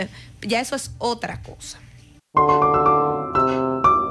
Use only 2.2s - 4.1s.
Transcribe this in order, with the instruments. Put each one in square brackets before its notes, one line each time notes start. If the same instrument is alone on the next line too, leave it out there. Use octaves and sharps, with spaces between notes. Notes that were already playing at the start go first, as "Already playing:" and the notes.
[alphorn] D3 [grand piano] C6
[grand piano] C6
D6
E6
D6
[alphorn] C3 [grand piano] E6
[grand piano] D6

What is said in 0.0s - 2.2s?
Ya eso es otra cosa.